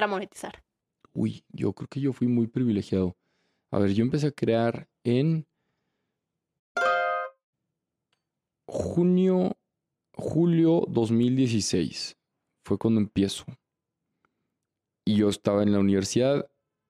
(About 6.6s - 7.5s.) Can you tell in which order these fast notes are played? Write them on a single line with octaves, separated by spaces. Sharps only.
F5 C5 D#5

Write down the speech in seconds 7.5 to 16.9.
junio, julio 2016. Fue cuando empiezo. Y yo estaba en la universidad